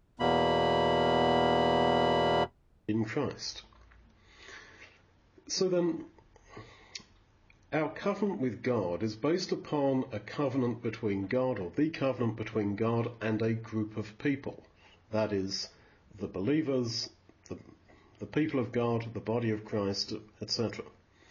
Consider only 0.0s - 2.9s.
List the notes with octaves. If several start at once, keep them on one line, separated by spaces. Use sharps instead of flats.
E2 B2 A#3 B5